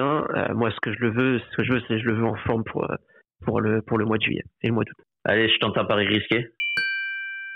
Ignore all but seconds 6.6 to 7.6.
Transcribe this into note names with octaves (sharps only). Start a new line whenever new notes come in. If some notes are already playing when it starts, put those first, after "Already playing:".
Already playing: D7 F#7
G6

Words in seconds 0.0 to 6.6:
Euh, moi, ce que je le veux, ce que je veux, c'est je le veux en forme pour pour le pour le mois de juillet et le mois d'août. Allez, je tente un pari risqué.